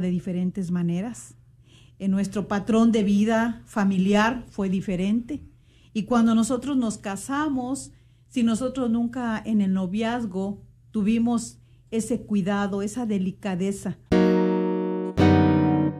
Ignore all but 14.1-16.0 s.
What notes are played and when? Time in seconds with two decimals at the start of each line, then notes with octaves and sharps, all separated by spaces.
14.12 F#3 A#3 D#4
15.17 F#2 D3 G3 B3 D#4 F#5